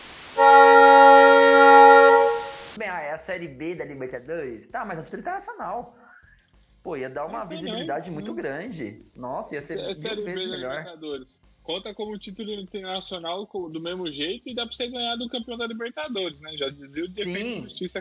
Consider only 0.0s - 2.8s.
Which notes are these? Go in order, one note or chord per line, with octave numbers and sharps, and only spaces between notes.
C#4 A#4